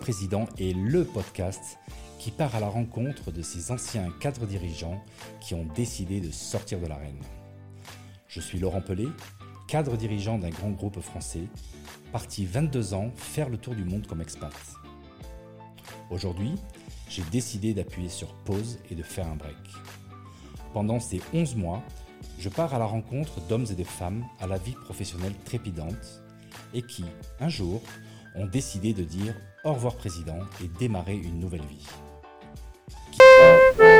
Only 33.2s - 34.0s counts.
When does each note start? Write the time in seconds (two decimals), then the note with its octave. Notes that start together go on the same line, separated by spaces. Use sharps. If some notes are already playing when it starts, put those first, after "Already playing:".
Already playing: C5
33.38 E2 C3 E3
33.79 C3 E3 A4